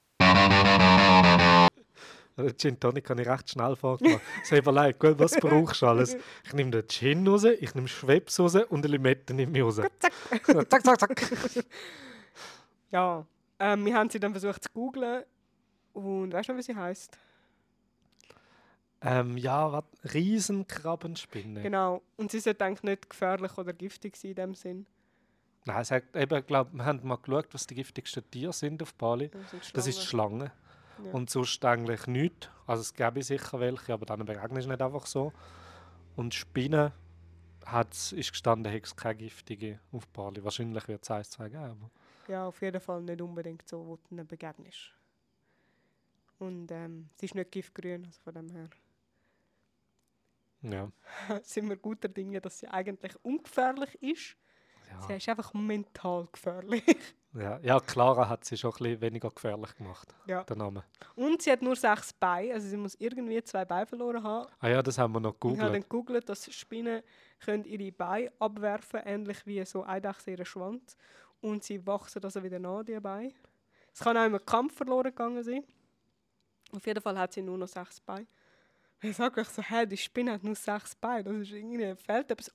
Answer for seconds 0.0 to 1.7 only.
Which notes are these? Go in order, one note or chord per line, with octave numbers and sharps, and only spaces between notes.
F#2
G2
G2
G2
F#2
G2
F#2
F2
F2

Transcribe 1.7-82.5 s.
Den Gin Tonic habe ich recht schnell vorgemacht. Habe überlegt, gut, was brauchst du alles? Ich nehme den Gin raus, ich nehme Schweppes raus und eine Limette nehme ich raus. Zack, zack, zack. Ja. Ähm, wir haben sie dann versucht zu googlen. Und weißt du noch, wie sie heißt? Ähm, ja, was? Riesenkrabbenspinne. Genau. Und sie sollte eigentlich nicht gefährlich oder giftig sein in dem Sinn. Nein, es hat eben, glaub, wir haben mal geschaut, was die giftigsten Tiere sind auf Bali. Das, sind Das ist die Schlangen. Schlange. Ja. Und sonst eigentlich nichts. Also es gäbe sicher welche, aber dann begegnest du nicht einfach so. Und Spinnen hat's, ist gestanden, hat es keine giftige auf Bali. Wahrscheinlich wird es eins, zwei geben. Ja, auf jeden Fall nicht unbedingt so, wo du ihnen begegnest. Und ähm, sie ist nicht giftgrün, also von dem her ja. sind wir guter Dinge, dass sie eigentlich ungefährlich ist. Sie Ja. ist einfach mental gefährlich. Ja. ja, Clara hat sie schon ein bisschen weniger gefährlich gemacht, ja. der Name. Und sie hat nur sechs Beine, also sie muss irgendwie zwei Beine verloren haben. Ah ja, das haben wir noch Ich habe dann gegoogelt. gegoogelt, dass Spinnen können ihre Beine abwerfen ähnlich wie so Eidechse ihren Schwanz. Und sie wachsen also wieder nach, die Beine. Es kann auch im Kampf verloren gegangen sein. Auf jeden Fall hat sie nur noch sechs Beine. Ich sage euch so, hä, die Spinne hat nur sechs Beine. Das ist irgendwie fehlt etwas.